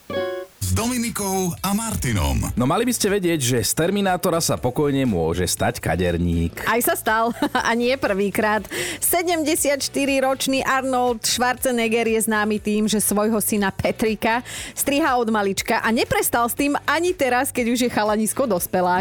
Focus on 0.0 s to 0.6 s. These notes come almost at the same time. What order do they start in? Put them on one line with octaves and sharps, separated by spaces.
D5 C#5 F#4 F4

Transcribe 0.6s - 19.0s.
Dominikou a Martinom. No mali by ste vedieť, že z Terminátora sa pokojne môže stať kaderník. Aj sa stal a nie prvýkrát. 74-ročný Arnold Schwarzenegger je známy tým, že svojho syna Petrika striha od malička a neprestal s tým ani teraz, keď už je chalanisko dospelák.